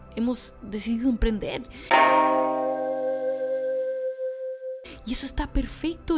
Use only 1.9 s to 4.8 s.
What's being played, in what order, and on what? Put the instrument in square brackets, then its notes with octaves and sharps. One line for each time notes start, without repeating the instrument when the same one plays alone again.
[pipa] C3 D#3 [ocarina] C5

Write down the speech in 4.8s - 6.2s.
y eso está perfecto.